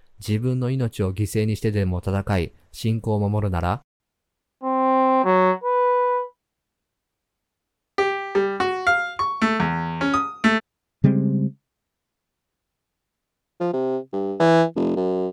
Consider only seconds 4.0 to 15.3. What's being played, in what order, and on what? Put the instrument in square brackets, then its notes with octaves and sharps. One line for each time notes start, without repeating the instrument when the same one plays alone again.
[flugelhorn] C4
F#3
B4
[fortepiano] G4
G3
F#4
F5
C#6
A3
E2
C#4
D#6
A3
[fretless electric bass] C#3 G3 G#3 C4
[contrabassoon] F3
C3
G2
E3
F1
F#2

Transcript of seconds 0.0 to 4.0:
自分の命を犠牲にしてでも戦い、信仰を守るなら、